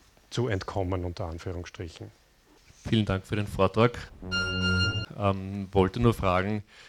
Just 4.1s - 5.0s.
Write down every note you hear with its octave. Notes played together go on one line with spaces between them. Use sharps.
F#2
F6
F6
A2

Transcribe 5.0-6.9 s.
Ähm, wollte nur fragen,